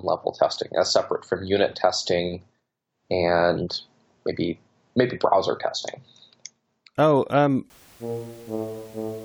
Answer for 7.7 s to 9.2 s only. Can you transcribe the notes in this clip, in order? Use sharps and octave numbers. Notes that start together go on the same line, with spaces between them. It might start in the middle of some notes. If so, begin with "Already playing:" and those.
A#2
A2
A2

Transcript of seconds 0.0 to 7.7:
level testing as separate from unit testing and maybe maybe browser testing. Oh, um,